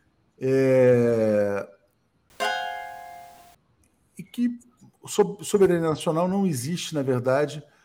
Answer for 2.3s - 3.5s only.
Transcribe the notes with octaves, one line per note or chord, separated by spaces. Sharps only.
C5 F5 F#5 G#5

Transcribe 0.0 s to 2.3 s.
é,